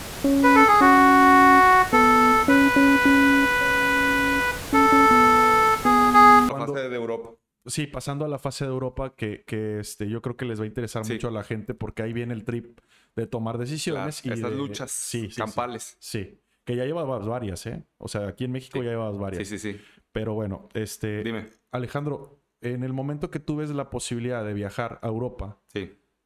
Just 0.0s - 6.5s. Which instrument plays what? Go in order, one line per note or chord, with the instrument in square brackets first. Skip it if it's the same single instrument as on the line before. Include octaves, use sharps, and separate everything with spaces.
[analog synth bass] C#4
[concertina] B4
A4
G#4
[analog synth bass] C#4 [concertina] F#4
[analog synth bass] B3 [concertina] A4
[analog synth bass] C#4 [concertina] B4
[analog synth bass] C#4
C#4
C#4
[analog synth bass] C#4 [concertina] A4
[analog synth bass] C#4
B3
[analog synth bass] B3 [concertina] G#4
[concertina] G#4